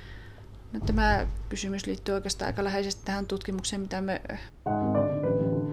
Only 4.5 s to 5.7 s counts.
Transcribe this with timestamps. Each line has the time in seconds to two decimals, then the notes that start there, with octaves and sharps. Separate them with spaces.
4.66 G#2 F#5
4.81 G#1
4.95 D3 D5
5.09 D3
5.23 A1 B4
5.39 A1
5.52 D3